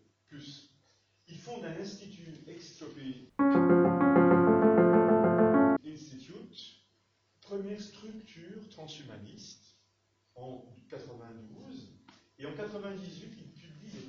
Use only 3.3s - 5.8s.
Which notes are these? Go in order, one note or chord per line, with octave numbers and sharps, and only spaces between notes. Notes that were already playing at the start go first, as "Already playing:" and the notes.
C#4
F3
F3
F3
C#4
F3
F3
A3
A3
F3
A3
A3
F3
A3
C#4